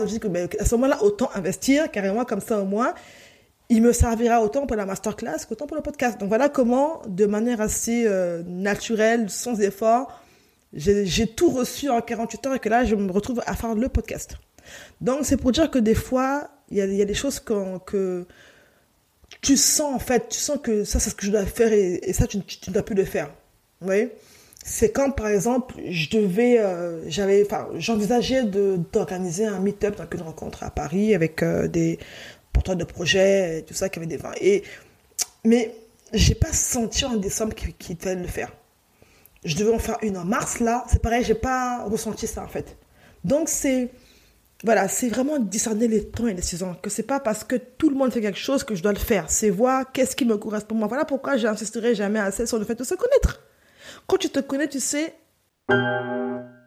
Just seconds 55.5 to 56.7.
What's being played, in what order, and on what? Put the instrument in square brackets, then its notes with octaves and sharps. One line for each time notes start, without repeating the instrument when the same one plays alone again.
[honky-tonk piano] B2 G4 G#5 F6 G6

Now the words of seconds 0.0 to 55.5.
Donc, je dis que, ben, à ce moment-là, autant investir, carrément, comme ça, au moins il me servira autant pour la masterclass qu'autant pour le podcast. Donc voilà comment, de manière assez euh, naturelle, sans effort, j'ai tout reçu en 48 heures et que là, je me retrouve à faire le podcast. Donc c'est pour dire que des fois, il y a, des choses que, tu sens en fait, tu sens que ça c'est ce que je dois faire et, ça tu, ne dois plus le faire. Vous voyez? C'est quand par exemple je devais euh, j'envisageais d'organiser un meet-up donc une rencontre à Paris avec euh, des porteur de projet, tout ça, qui avait des vins. Et, mais j'ai pas senti en décembre qu'il qu fallait le faire. Je devais en faire une en mars, là, c'est pareil, j'ai pas ressenti ça en fait. Donc c'est, voilà, c'est vraiment discerner les temps et les saisons. Que c'est pas parce que tout le monde fait quelque chose que je dois le faire. C'est voir qu'est-ce qui me correspond moi. Voilà pourquoi j'insisterai jamais assez sur le fait de se connaître. Quand tu te connais, tu sais